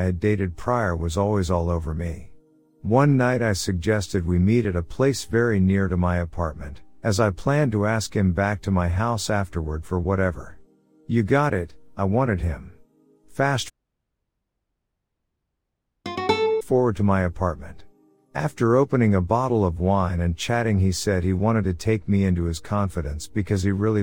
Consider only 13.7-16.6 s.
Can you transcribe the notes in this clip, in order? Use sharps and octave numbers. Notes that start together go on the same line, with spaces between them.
F4
F#4
A4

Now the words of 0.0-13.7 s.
had dated prior was always all over me. One night I suggested we meet at a place very near to my apartment, as I planned to ask him back to my house afterward for whatever. You got it, I wanted him. Fast